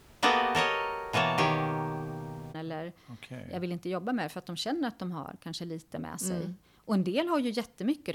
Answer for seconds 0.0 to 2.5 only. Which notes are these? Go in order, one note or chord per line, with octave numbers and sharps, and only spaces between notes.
A#3 B3 F#4 G4 A4 D#5
A4 A#4 C#5 D#5
B2 E3 A#3 C#5 A5
D#3 G4 C#5